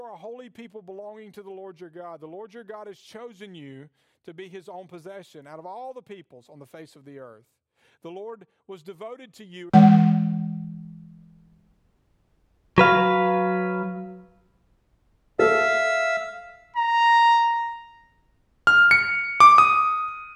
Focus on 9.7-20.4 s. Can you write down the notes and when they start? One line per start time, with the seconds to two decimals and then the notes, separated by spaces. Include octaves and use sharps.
9.74 E3 G#3 F#5
12.78 F#3 B4 F5
15.39 A4 E5 F5 E6
16.76 A#5
18.67 F6
18.91 C#7
19.40 D6
19.58 D#6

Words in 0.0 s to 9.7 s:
are a holy people belonging to the Lord your God. The Lord your God has chosen you to be his own possession out of all the peoples on the face of the earth. The Lord was devoted to you